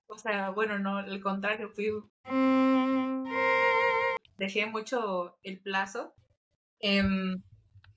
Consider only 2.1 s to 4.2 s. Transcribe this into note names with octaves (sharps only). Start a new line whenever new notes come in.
C4
A#4 C5